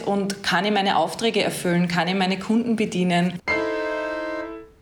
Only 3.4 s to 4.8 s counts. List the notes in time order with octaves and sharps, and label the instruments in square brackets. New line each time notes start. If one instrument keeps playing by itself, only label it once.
[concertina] D#4 C5 [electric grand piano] E4 A4 B5 [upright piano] C7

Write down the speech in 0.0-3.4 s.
und kann ihm meine Aufträge erfüllen, kann ihm meine Kunden bedienen.